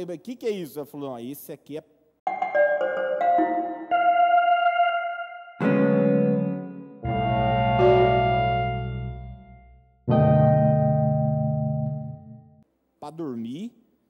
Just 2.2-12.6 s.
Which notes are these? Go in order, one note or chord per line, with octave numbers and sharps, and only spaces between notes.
F#5
F#5
D5
C5
C5
F5
E4
F5
D2 F#3 G#3 B3 C#4
B1 A2 G3 F5
F#4 D5
F#2 B2 D3 A3 D#5 G5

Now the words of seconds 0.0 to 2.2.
mas o que, que é isso? Ela falou, não, esse aqui é